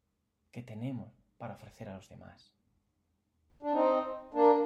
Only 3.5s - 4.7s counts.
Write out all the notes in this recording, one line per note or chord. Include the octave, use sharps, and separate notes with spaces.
D4
C4 D#4
A#3 D4